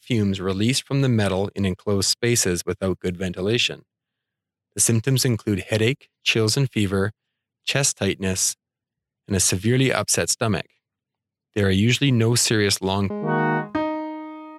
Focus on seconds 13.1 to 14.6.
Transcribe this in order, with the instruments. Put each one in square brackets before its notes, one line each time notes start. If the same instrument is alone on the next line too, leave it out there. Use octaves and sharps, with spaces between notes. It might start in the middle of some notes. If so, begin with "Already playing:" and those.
Already playing: [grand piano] G#3
[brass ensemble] D#3 A#3 D#4 F#4
[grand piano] D#4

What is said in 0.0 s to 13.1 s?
fumes released from the metal in enclosed spaces without good ventilation. The symptoms include headache, chills and fever, chest tightness, and a severely upset stomach. There are usually no serious long